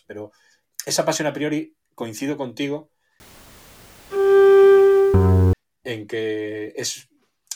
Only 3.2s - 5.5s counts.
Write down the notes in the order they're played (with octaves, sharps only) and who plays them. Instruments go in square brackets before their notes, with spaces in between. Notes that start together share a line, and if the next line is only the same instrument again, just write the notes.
[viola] G4
[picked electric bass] F#2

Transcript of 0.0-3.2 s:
Pero esa pasión a priori, coincido contigo